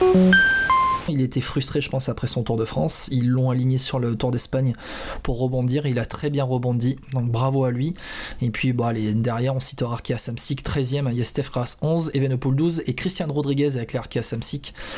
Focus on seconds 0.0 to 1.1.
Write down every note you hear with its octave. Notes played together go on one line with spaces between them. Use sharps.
F#4
F#3
G6
C6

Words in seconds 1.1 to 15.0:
Il était frustré, je pense, après son Tour de France. Ils l'ont aligné sur le Tour d'Espagne pour rebondir. Il a très bien rebondi, donc bravo à lui. Et puis, bon, allez, derrière, on citera Arkea Samsic 13e, il y a Steph 11, Evenepoel 12 et Christian Rodriguez avec l'Arkea Samsic